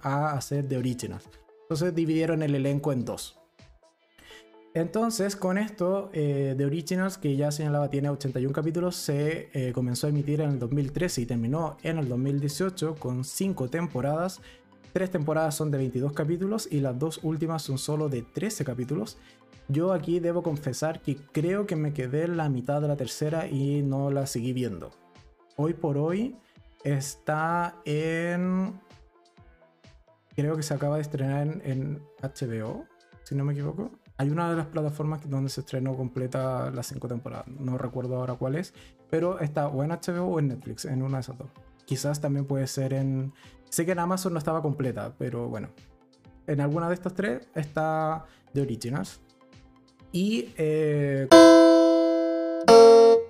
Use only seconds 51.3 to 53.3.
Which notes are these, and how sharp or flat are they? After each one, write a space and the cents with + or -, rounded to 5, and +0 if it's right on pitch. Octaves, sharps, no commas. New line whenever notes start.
E4 +0 C5 -35
A#3 -30 C#4 -35